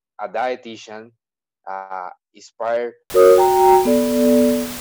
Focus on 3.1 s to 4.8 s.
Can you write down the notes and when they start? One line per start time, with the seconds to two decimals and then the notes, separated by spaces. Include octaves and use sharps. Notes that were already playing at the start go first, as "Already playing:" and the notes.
3.14 F#4 A#4 C#5 D#6
3.37 F#4 G5 A#5
3.85 B3 A4 D5